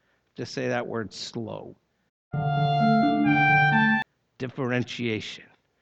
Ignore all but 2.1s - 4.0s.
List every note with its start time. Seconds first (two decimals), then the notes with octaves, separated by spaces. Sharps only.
2.34 D3 F5
2.57 D3
2.80 A3
3.03 D4
3.25 D3 G5
3.50 D3
3.72 A3 A5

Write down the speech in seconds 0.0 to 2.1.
Just say that word slow